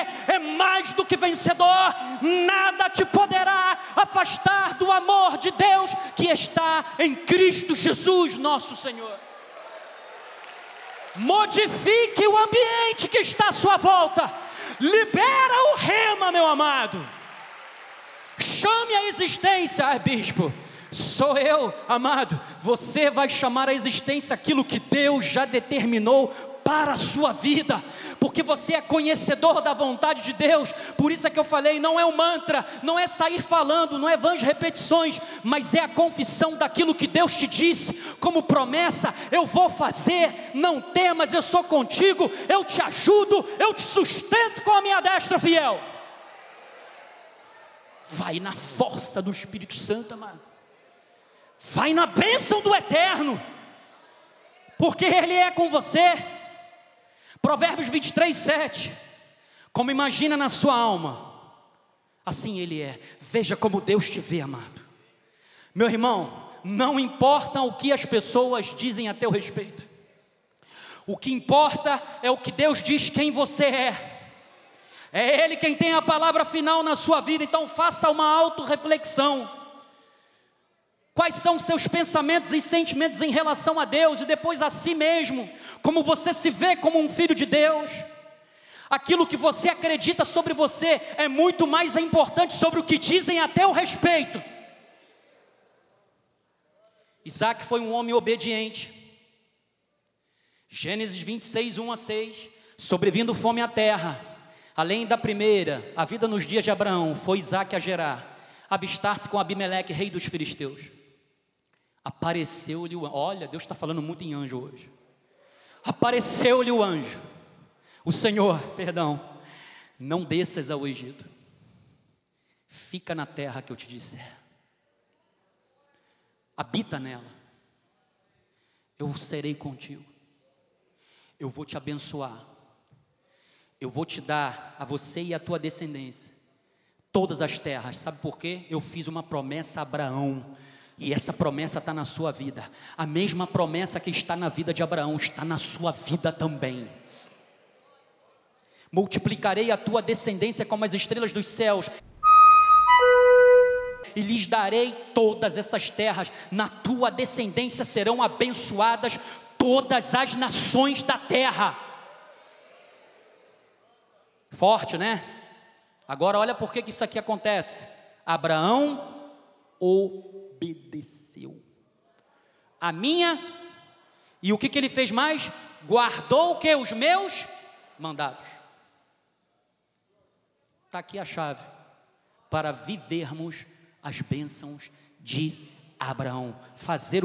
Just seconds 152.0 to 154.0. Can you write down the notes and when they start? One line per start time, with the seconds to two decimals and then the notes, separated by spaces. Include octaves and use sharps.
152.24 D#6
152.87 B5
153.01 B4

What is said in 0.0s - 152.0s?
é mais do que vencedor. Nada te poderá afastar do amor de Deus que está em Cristo Jesus, nosso Senhor. Modifique o ambiente que está à sua volta Libera o rema, meu amado. Chame a existência, ah, bispo. Sou eu, amado. Você vai chamar à existência aquilo que Deus já determinou para a sua vida, porque você é conhecedor da vontade de Deus. Por isso é que eu falei, não é um mantra, não é sair falando, não é vãs repetições, mas é a confissão daquilo que Deus te disse, como promessa: eu vou fazer, não temas, eu sou contigo, eu te ajudo, eu te sustento com a minha destra fiel. Vai na força do Espírito Santo, amado. Vai na bênção do Eterno, porque Ele é com você. Provérbios 23, 7. Como imagina na sua alma, assim ele é. Veja como Deus te vê, amado. Meu irmão, não importa o que as pessoas dizem a teu respeito. O que importa é o que Deus diz quem você é. É Ele quem tem a palavra final na sua vida, então faça uma autorreflexão. Quais são seus pensamentos e sentimentos em relação a Deus e depois a si mesmo? Como você se vê como um filho de Deus? Aquilo que você acredita sobre você é muito mais importante sobre o que dizem a teu respeito. Isaac foi um homem obediente. Gênesis 26, 1 a 6. Sobrevindo fome à terra, além da primeira, a vida nos dias de Abraão, foi Isaac a gerar, avistar-se com Abimeleque, rei dos filisteus. Apareceu-lhe o anjo. Olha, Deus está falando muito em anjo hoje. Apareceu-lhe o anjo. O Senhor, perdão, não desças ao Egito. Fica na terra que eu te disser. Habita nela. Eu serei contigo. Eu vou te abençoar. Eu vou te dar a você e a tua descendência todas as terras. Sabe por quê? Eu fiz uma promessa a Abraão e essa promessa está na sua vida. A mesma promessa que está na vida de Abraão está na sua vida também. Multiplicarei a tua descendência como as estrelas dos céus,